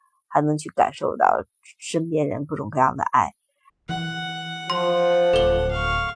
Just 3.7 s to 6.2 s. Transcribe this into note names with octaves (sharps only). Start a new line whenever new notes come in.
E3 F#5
F3 C6
D1 A4 G7
F5 C#6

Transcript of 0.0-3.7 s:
还能去感受到身边人各种各样的爱。